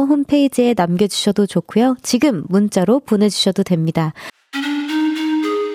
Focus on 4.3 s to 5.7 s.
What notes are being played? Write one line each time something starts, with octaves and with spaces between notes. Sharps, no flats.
C#4
D4
D#4
D#4
G#4